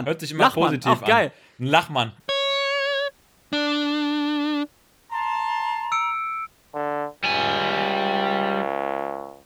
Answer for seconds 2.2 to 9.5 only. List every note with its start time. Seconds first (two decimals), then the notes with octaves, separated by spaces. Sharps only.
2.29 C#5
3.53 D4
5.12 A5 A#5 C6
5.92 E6 C#7 D7
6.74 D3
7.24 C#2 G3 G#5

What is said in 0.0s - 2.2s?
Hört sich immer Lachmann, positiv auch an. geil. Ein Lachmann.